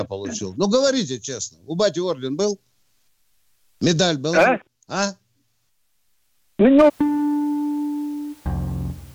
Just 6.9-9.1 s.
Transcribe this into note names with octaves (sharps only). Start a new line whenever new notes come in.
D4
C2 F2